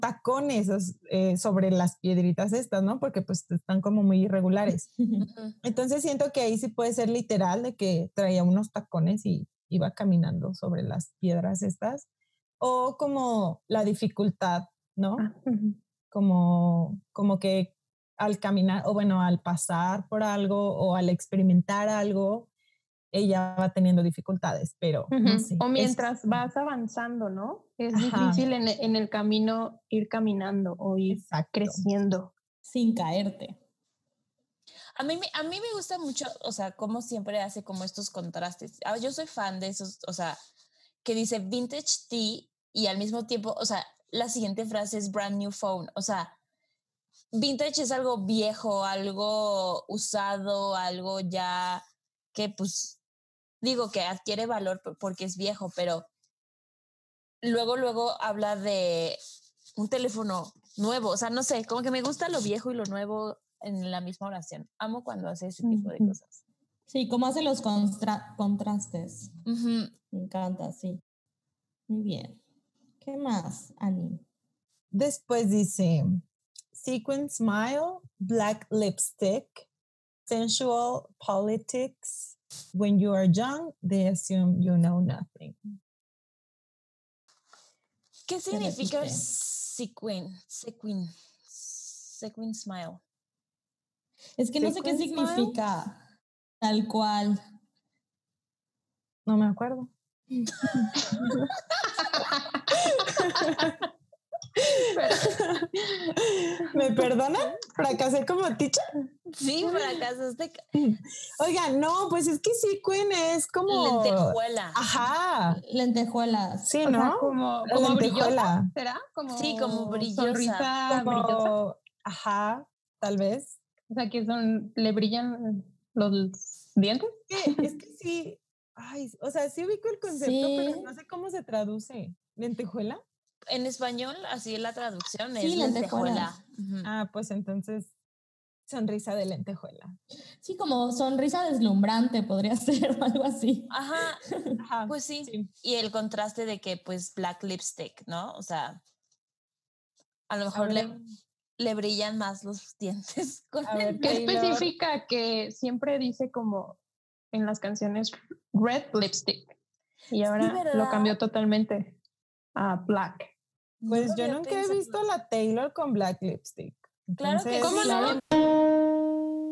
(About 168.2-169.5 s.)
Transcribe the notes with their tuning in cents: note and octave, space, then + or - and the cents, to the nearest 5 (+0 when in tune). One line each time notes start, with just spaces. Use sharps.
D#4 -5